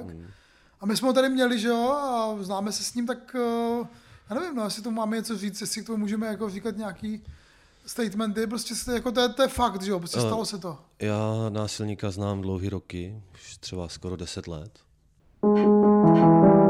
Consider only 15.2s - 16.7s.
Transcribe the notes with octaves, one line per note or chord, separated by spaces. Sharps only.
G#3
G#3
G#3
E3
E3
G3